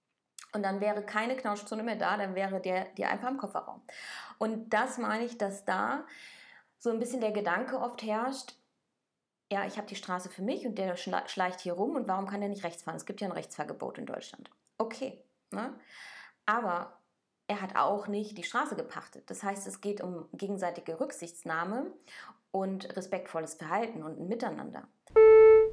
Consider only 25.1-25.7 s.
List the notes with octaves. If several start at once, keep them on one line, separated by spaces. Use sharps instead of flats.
A4